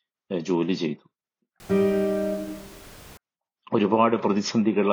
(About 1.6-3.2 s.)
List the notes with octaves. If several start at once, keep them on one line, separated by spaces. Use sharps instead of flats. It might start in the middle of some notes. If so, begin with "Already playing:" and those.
G3 D#4 G4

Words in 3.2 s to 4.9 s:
ഒരുപാട് പ്രതിസന്ധികൾ